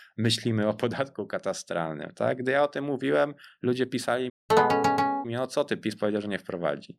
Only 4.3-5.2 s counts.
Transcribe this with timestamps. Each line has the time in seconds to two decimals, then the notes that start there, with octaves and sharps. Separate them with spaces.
4.50 A3
4.57 B2 G#3 B3
4.70 C#4
4.84 C#4
4.98 C#4